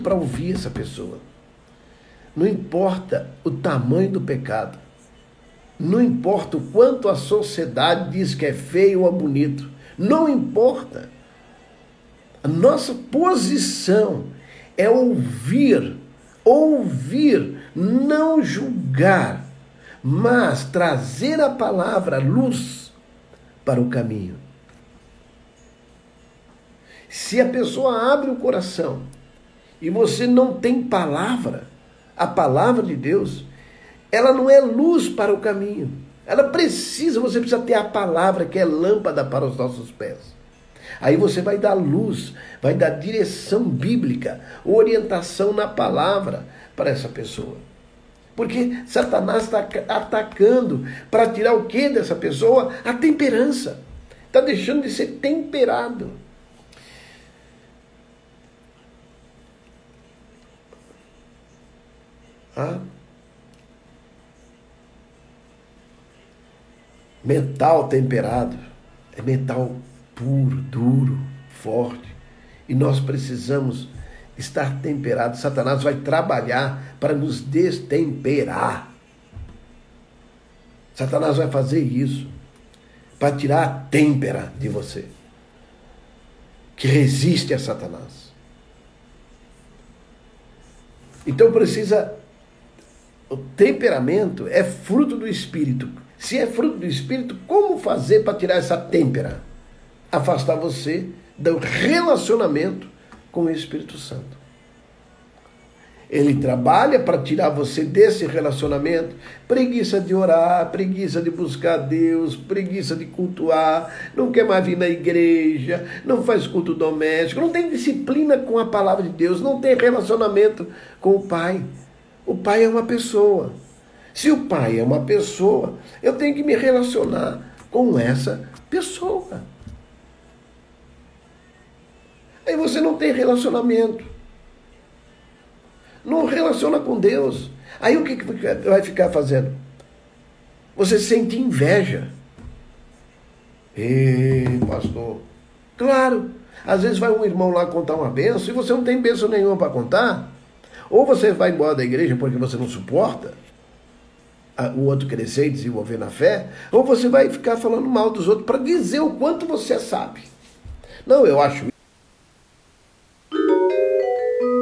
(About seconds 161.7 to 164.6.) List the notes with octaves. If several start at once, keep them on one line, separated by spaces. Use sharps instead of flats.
D#4 E4 F#4 G4 A4
F#4 C#5 A#5
G4 G#4 C5 D#5
B4 F#5
A4 B4
B3 B4 D#6